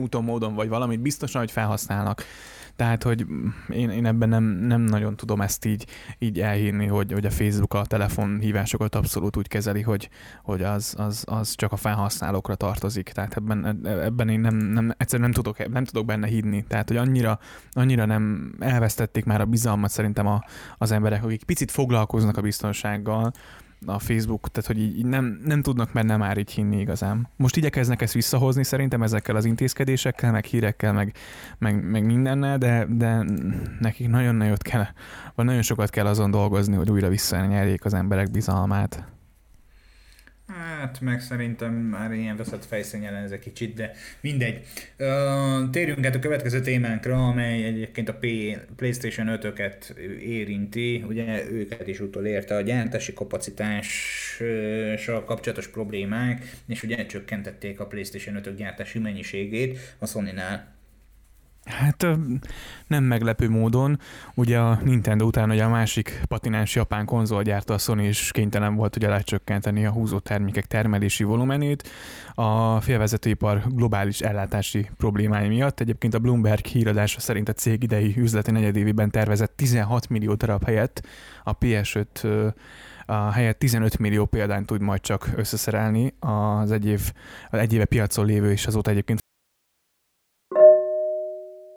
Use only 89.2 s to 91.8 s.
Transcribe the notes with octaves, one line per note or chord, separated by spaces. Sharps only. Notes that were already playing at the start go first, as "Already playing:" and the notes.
F#4 D#5